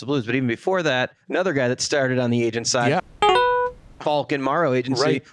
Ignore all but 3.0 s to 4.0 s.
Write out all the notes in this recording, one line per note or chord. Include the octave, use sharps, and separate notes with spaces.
G#4
F#4
B4